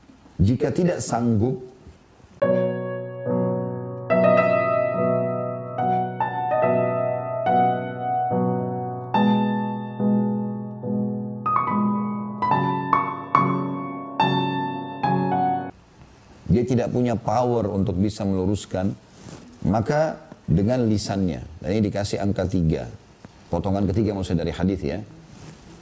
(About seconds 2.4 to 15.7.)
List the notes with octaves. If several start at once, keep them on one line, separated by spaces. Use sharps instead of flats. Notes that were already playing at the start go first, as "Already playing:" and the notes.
B2 F#3 C#5
B2 F#3
B2 F#3 E5
D#5
E5
B2 F#3
B2 F#3 F#5
A5
D#5
B2 F#3 E5
B2 F#3 F#5
B2 F#3
B2 G#3 A5
B2 G#3
B2 G#3
D#6
C#6
B2 G#3 B5
B5
C#3 F#3 A5
C#6
C#3 F#3 C#6
C#3 F#3 A5
C#3 F#3 G#5
F#5